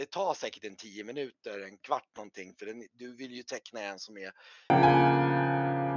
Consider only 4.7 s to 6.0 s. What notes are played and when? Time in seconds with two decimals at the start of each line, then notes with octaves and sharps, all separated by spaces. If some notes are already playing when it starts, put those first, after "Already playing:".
Already playing: C#3 F3 A#3 D4 F#5 G5
4.83 G#5